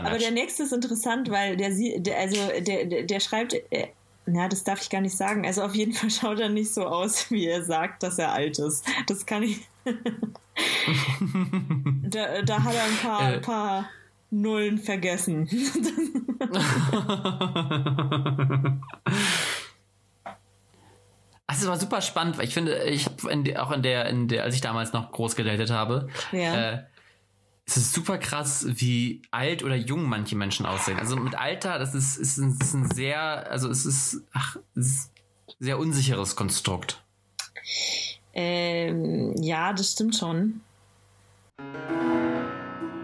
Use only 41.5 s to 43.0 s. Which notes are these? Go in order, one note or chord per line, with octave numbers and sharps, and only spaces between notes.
C#3
D#3
E2 E3 E4
B2 B3
G#2 G#3
G#2 G#3
F#2 F#3
E4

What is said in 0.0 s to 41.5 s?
aber Match. der nächste ist interessant, weil der, der also der, der, der schreibt, äh, na, das darf ich gar nicht sagen. Also auf jeden Fall schaut er nicht so aus, wie er sagt, dass er alt ist. Das kann ich. da, da hat er ein paar, Äh. paar Nullen vergessen. Es war super spannend, weil ich finde, ich habe auch in der, in der, als ich damals noch groß gedatet habe, Ja. äh, es ist super krass, wie alt oder jung manche Menschen aussehen. Also mit Alter, das ist, ist, ein, ist ein sehr, also es ist, ach, es ist ein sehr unsicheres Konstrukt. ähm, ja, das stimmt schon.